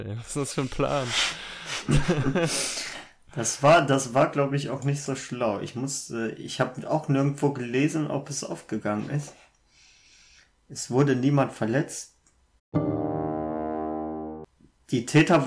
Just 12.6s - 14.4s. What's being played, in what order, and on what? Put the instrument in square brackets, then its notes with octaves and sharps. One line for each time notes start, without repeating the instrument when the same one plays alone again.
[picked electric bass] D1 D#3 D4 [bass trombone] D#2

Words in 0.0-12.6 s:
ey. Was ist das für ein Plan? Das war, das war, glaube ich, auch nicht so schlau. Ich musste, ich habe auch nirgendwo gelesen, ob es aufgegangen ist. Es wurde niemand verletzt.